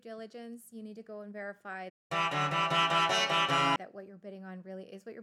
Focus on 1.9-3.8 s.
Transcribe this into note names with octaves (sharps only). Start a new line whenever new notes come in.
E3 G3
D3 F#3
E3 G3
E3 G3
E3 G3
F#3 A3
E3 G3
C#3 E3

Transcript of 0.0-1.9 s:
diligence. You need to go and verify